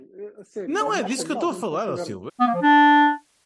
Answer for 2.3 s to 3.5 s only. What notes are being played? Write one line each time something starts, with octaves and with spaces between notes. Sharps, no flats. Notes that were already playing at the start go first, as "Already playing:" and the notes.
B3
A#3
F3
D4